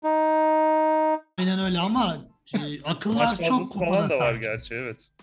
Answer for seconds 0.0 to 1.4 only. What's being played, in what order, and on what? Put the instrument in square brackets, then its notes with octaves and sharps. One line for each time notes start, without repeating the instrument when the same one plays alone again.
[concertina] D#4